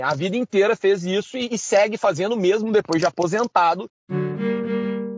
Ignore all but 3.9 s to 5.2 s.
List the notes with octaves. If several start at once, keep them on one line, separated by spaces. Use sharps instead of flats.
D3 F#3
G3 A#3
G3 A#3